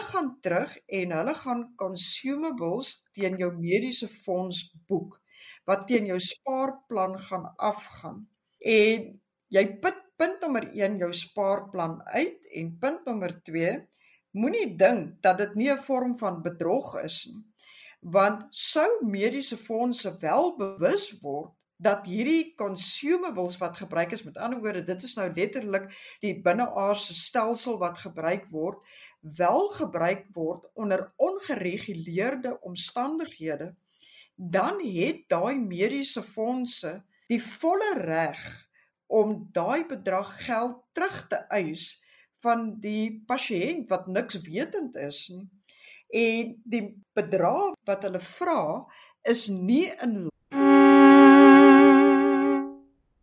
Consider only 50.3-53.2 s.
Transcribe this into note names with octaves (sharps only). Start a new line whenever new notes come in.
C#4 G4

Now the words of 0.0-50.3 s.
gaan terug en hulle gaan consumables teen jou mediese fonds boek wat teen jou spaarplan gaan afgaan. En jy put punt nommer 1 jou spaarplan uit en punt nommer 2 moenie dink dat dit nie 'n vorm van bedrog is nie. Want sou mediese fondse wel bewus word dat hierdie consumables wat gebruik is met ander woorde dit is nou letterlik die binneaardse stelsel wat gebruik word wel gebruik word onder ongereguleerde omstandighede dan het daai mediese fondse die volle reg om daai bedrag geld terug te eis van die pasiënt wat niks wetend is nie. En die bedrag wat hulle vra is nie in